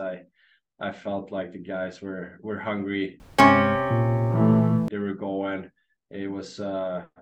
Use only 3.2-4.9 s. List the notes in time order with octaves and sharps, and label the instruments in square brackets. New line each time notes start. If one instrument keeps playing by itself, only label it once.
[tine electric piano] G2 G#3 F6 [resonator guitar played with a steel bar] C3 C#4
[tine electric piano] A#2
[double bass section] E3 A3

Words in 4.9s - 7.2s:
They were going. It was uh,